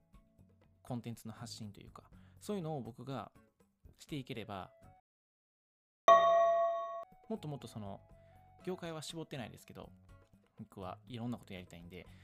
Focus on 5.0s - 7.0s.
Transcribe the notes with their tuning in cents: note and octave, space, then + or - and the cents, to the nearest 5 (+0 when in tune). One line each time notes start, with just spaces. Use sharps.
E5 +45 C#6 +0